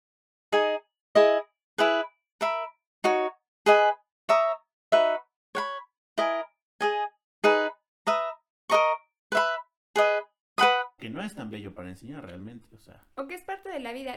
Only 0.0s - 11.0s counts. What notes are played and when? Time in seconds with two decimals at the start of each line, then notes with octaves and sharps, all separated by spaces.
0.52 D#4 G#4 D#5 G#5
1.15 E4 G#4 D#5
1.78 E4 G#4 B4
2.41 A#4 E5 B5
3.04 D#4 F#4 C#5
3.66 G#4 B4 D#5 G#5
4.29 C#5 E5 A#5 D#6
4.92 D#4 F#4 B4 E5
5.55 C#5 F#5 B5
6.18 E4 A#4 D#5 G#5
6.81 G#4 D#5 G#5
7.44 D#4 G#4 B4
8.07 B4 E5 A#5 D#6
8.69 A#4 D#5 A#5 C#6
9.32 B4 E5 B5
9.96 G#4 B4 D#5
10.58 B4 F#5 B5 D#6